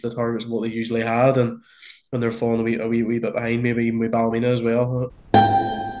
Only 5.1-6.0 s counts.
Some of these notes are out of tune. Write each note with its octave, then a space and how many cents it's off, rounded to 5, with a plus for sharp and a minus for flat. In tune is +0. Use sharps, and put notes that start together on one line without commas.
G5 +5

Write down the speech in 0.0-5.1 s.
the targets of what they usually had, and when they're falling a wee, a wee, wee bit behind, maybe even with Ballymena as well.